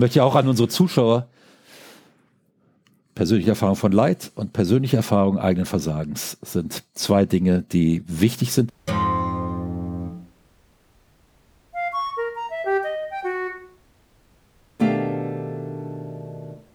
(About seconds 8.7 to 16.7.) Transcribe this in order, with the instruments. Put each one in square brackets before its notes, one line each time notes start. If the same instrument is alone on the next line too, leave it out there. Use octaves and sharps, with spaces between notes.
[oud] F2 G#2 F3
[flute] F5
C#6
A#4
A#5
E5
G4
D#5
G5
F#4
[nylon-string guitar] B2 D#3 A3 D4 G4 F5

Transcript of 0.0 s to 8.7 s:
möchte ich auch an unsere Zuschauer persönliche Erfahrung von Leid und persönliche Erfahrung eigenen Versagens sind zwei Dinge, die wichtig sind